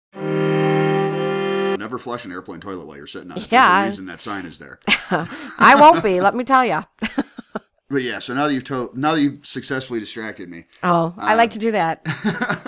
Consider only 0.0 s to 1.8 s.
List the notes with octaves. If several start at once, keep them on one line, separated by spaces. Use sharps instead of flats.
D#3 G3 C4 F4
G3 C4 F4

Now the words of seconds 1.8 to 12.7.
Never flush an airplane toilet while you're sitting on it. Yeah, the reason that sign is there. I won't be. Let me tell you. But yeah, so now that you've told, now that you've successfully distracted me. Oh, I like to do that.